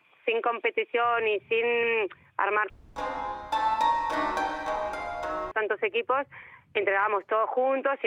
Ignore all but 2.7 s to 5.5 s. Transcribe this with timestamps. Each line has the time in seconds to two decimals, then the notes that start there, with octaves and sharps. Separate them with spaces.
2.96 C#3 F3 G#3 C4
3.52 F3 A3 A5
3.81 A#5
4.10 D#3 F#3 A3 D4
4.37 G5
4.66 B2 G#3
4.93 F5
5.23 D#3 F#3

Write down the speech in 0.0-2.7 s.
sin competición y sin armar